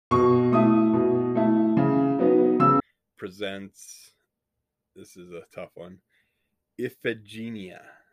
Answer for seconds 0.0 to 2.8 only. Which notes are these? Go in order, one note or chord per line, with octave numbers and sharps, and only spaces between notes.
B2 C#6
A3 E4 D#6
B2
A3 E4
C#3
F#3 B3 D#4
C#3 E6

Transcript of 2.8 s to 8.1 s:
presents. This is a tough one. Iphigenia,